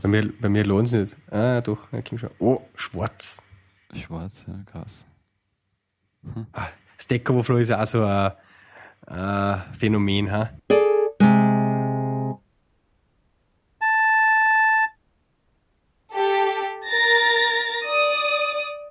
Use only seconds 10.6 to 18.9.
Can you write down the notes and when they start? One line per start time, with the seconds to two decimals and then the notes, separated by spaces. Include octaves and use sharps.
10.70 G#4 A4 D5
11.20 C3 G#3
13.81 A5
16.14 G4 A4
16.87 A#4 A6 A#6
17.84 D5 D#6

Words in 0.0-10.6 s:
Bei mir, bei mir lohnt es nicht. Ah, doch, ja, schon. Oh, schwarz. Schwarz, ja, krass. Hm. Ah, Stack Overflow ist auch so ein, ein Phänomen, ha?